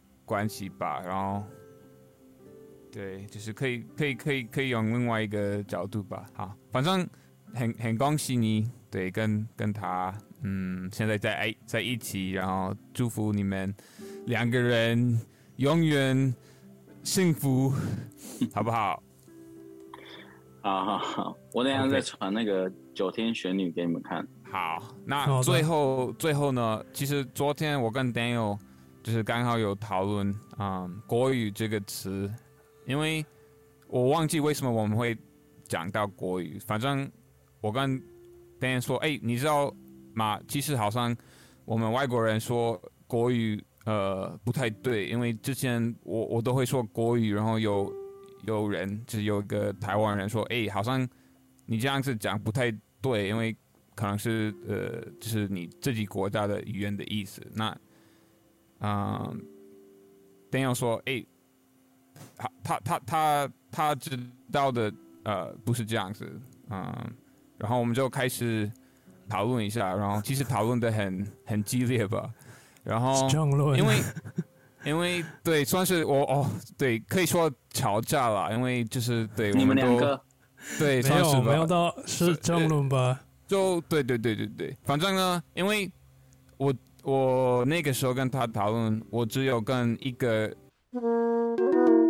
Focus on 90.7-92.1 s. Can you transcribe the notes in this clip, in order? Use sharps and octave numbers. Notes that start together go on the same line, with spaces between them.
B3
A#3
A#3 F#4
C#4
B3 E4
A#3 E4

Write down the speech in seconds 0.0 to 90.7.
关系吧，然后对，就是可以可以可以可以用另外一个角度吧。好，反正很很恭喜你，对，跟跟他嗯，现在在哎在一起，然后祝福你们两个人永远幸福，好不好？好好好，我等下再传那个九天玄女给你们看。好，那最后最后呢？其实昨天我跟 Daniel 就是刚好有讨论，嗯，国语这个词，因为我忘记为什么我们会讲到国语。反正我跟别人说，哎，你知道吗？其实好像我们外国人说国语呃不太对，因为之前我我都会说国语，然后有有人就是有一个台湾人说，哎，好像你这样子讲不太对，因为可能是呃就是你自己国家的语言的意思。那嗯。丁要说：“哎，他他他他他知道的呃不是这样子，嗯，然后我们就开始讨论一下，然后其实讨论的很 很激烈吧，然后因为因为对算是我哦对可以说吵架了，因为就是对你们两个。对没有没有到是争论吧，就对对对对对，反正呢，因为我。我那个时候跟他讨论，我只有跟一个